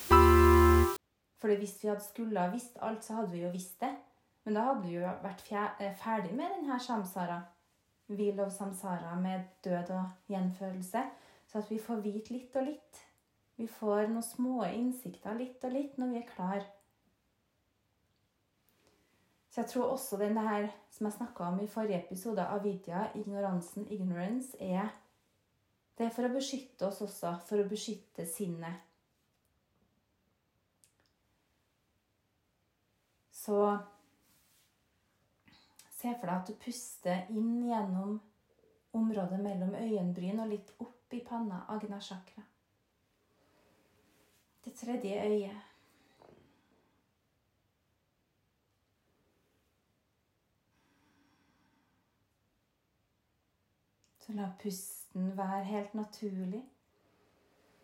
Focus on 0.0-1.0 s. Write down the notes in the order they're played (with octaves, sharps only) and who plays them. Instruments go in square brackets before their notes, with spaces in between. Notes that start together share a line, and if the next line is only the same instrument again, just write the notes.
[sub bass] D#2 [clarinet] F4 [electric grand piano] G4 B5 E6